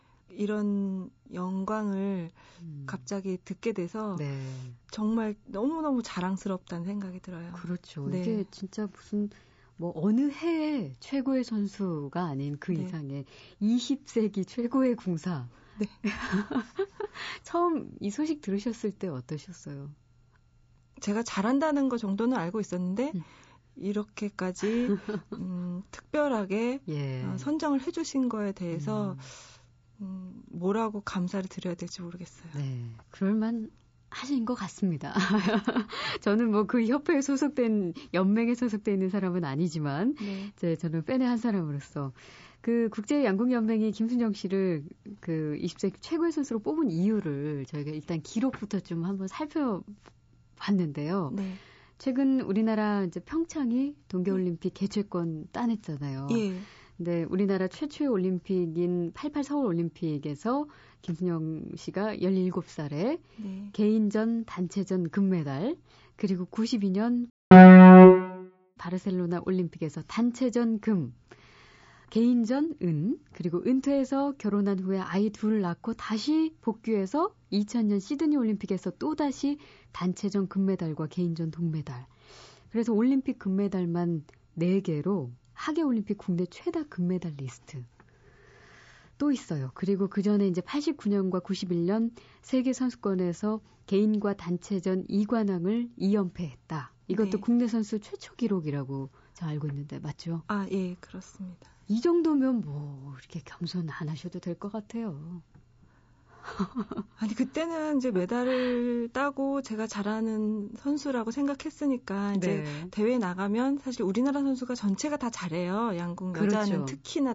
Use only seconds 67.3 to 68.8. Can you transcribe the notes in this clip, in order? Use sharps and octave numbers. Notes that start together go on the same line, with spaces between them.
F#3